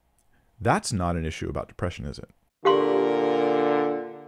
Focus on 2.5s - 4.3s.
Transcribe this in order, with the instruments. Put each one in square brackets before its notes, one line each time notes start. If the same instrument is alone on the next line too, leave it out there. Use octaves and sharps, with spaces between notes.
[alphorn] A#2 [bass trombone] D3 [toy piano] G4 F5 C6 [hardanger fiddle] A#4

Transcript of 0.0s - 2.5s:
That's not an issue about depression, is it?